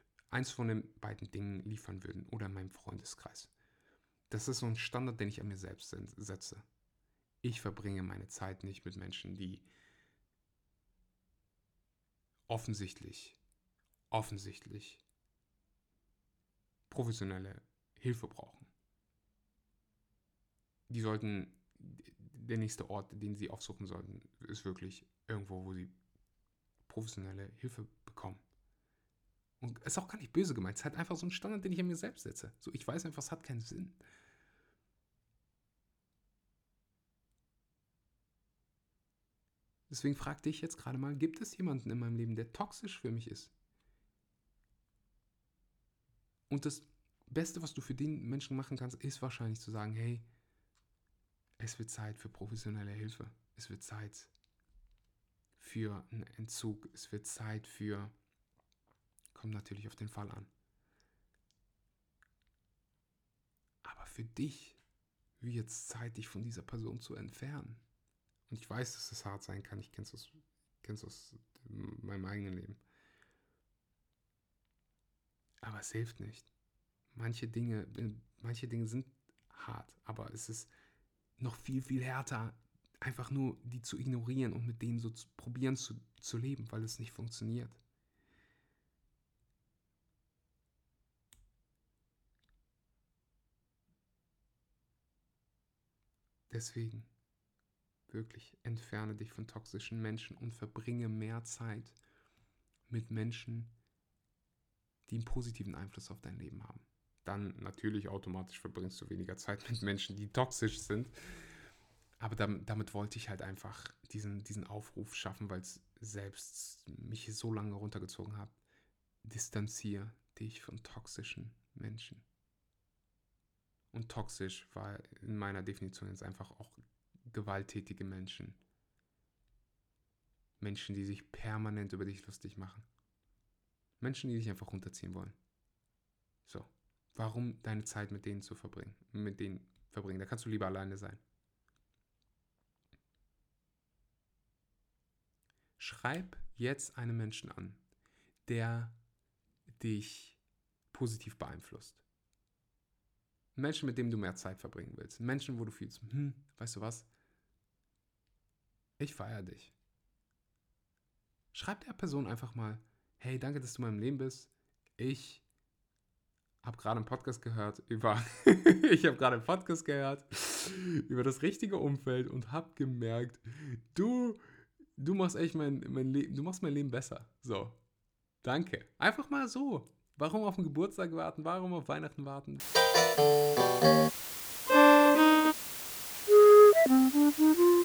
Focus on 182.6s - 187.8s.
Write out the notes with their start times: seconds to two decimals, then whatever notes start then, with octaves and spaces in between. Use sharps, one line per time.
182.75 A#4 C5 D#5 F5 G5 B5
182.94 F4 A#4 B4 D5 E5 F#5
183.18 D3
183.57 B2 G3
183.82 D#2 C#4
184.68 D4 C5
185.16 D#4
186.28 G#4
186.74 E5
186.88 C4
187.13 D4
187.38 D#4
187.56 F4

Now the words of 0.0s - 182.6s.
eins von den beiden Dingen liefern würden oder in meinem Freundeskreis. Das ist so ein Standard, den ich an mir selbst setze. Ich verbringe meine Zeit nicht mit Menschen, die offensichtlich, offensichtlich professionelle Hilfe brauchen. Die sollten, der nächste Ort, den sie aufsuchen sollten, ist wirklich irgendwo, wo sie professionelle Hilfe bekommen. Und es ist auch gar nicht böse gemeint. Es ist halt einfach so ein Standard, den ich an mir selbst setze. So, ich weiß einfach, es hat keinen Sinn. Deswegen fragte ich jetzt gerade mal, gibt es jemanden in meinem Leben, der toxisch für mich ist? Und das Beste, was du für den Menschen machen kannst, ist wahrscheinlich zu sagen, hey, es wird Zeit für professionelle Hilfe. Es wird Zeit für einen Entzug. Es wird Zeit für Kommt natürlich auf den Fall an. Aber für dich wird es Zeit, dich von dieser Person zu entfernen. Und ich weiß, dass das hart sein kann. Ich kenne es aus, aus meinem eigenen Leben. Aber es hilft nicht. Manche Dinge, manche Dinge sind hart, aber es ist noch viel, viel härter, einfach nur die zu ignorieren und mit denen so zu probieren zu, zu leben, weil es nicht funktioniert. Deswegen, wirklich, entferne dich von toxischen Menschen und verbringe mehr Zeit mit Menschen, die einen positiven Einfluss auf dein Leben haben. Dann natürlich automatisch verbringst du weniger Zeit mit Menschen, die toxisch sind. Aber damit, damit wollte ich halt einfach diesen, diesen Aufruf schaffen, weil es selbst mich so lange runtergezogen hat. Distanziere dich von toxischen Menschen. Und toxisch war in meiner Definition jetzt einfach auch gewalttätige Menschen. Menschen, die sich permanent über dich lustig machen. Menschen, die dich einfach runterziehen wollen. So. Warum deine Zeit mit denen zu verbringen? Mit denen verbringen. Da kannst du lieber alleine sein. Schreib jetzt einen Menschen an, der dich positiv beeinflusst. Menschen, mit denen du mehr Zeit verbringen willst. Menschen, wo du fühlst, hm, weißt du was? Ich feiere dich. Schreib der Person einfach mal, hey, danke, dass du in meinem Leben bist. Ich habe gerade einen Podcast gehört über, ich habe gerade einen Podcast gehört über das richtige Umfeld und habe gemerkt, du, du machst echt mein, mein Leben, du machst mein Leben besser. So, danke. Einfach mal so. Warum auf den Geburtstag warten? Warum auf Weihnachten warten?